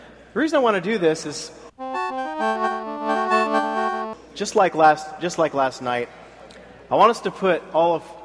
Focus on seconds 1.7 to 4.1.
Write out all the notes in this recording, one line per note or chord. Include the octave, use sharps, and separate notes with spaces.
C4
F#4 A5
C4
G5
D#4
A3 G5
F#4
G5
A3
D4
A3
G5
F#4
A3 A5
D4
G5
A3
F#4
A3